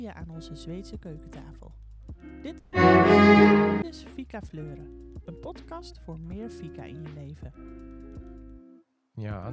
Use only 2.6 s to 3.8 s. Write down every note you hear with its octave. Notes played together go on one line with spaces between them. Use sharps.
F#2 E3 F#3 F#4
G#3 G#4
F#2 D#3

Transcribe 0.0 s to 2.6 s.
je aan onze Zweedse keukentafel. Dit